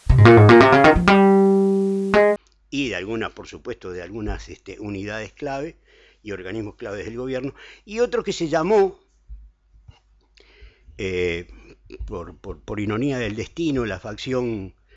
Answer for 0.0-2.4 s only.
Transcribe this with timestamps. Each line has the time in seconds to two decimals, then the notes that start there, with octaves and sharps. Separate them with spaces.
0.10 C3
0.18 G#2
0.25 A#2
0.37 G#2
0.49 A#2
0.60 C3
0.72 C#3
0.84 D#3
0.96 F3
1.07 G3
2.14 G#3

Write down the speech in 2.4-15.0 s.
y de algunas, por supuesto, de algunas este, unidades clave y organismos claves del gobierno, y otro que se llamó, eh, por, ironía del destino, la facción